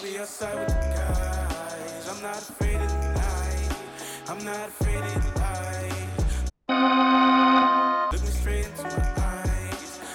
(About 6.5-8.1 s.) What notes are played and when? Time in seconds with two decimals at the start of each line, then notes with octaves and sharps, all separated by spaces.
6.69 C4 F4 D#5 F#5 D#6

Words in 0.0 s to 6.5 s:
be outside with the guys. I'm not afraid of the night. I'm not afraid of your lies.